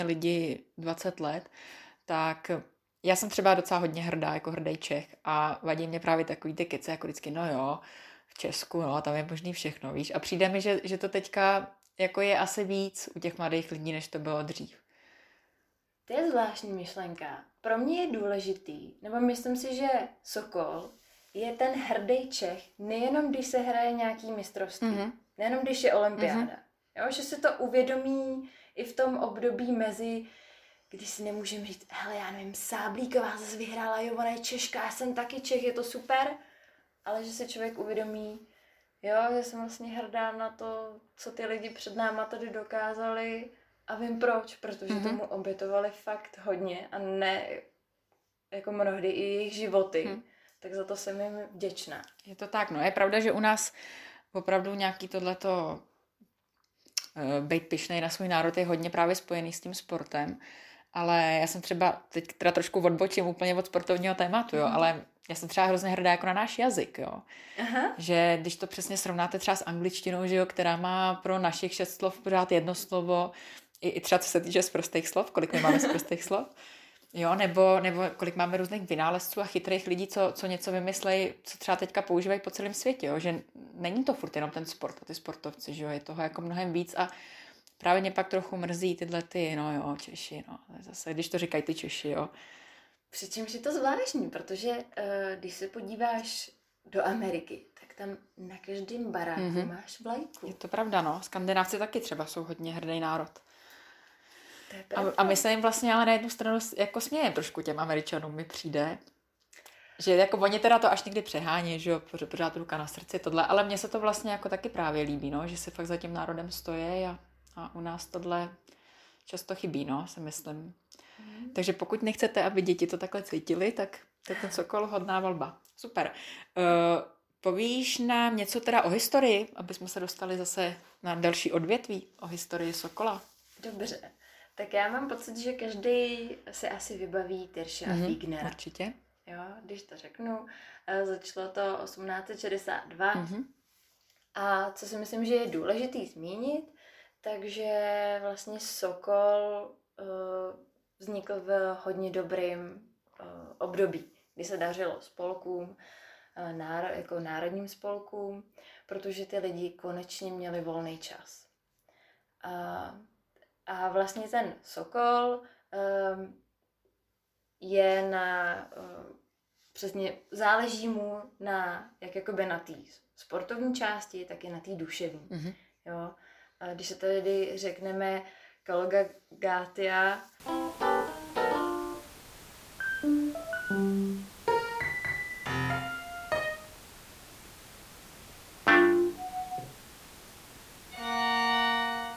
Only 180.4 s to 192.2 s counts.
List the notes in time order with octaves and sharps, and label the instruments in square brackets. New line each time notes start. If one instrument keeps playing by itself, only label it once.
[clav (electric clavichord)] C4 E4
A#3 C#4 G4 A4 B4
D#4
F#3 B3 D#4 A4 A#4 D#5
D4 F4
[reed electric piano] G6
D4
E5
F#6
G3
[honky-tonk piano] A#4
B6
B6
F1
F5
D#5
[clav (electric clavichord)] G2 A3 D4 [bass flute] F4
[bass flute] F#5
[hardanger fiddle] A#3 F#5